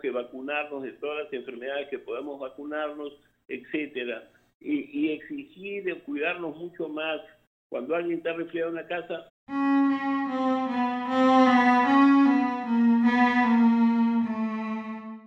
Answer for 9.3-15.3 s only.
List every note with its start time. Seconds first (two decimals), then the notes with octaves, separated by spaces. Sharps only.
9.50 C#4
9.89 C#4
10.29 C4
10.69 B3
11.08 C4
11.46 B3
11.87 C#4
12.25 B3
12.65 A#3
13.06 B3
13.44 A#3
14.24 A3